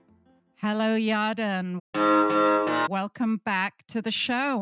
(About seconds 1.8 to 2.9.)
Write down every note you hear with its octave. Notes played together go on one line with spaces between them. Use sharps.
G#2
G#2
A#2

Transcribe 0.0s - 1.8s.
Hello, Yarden.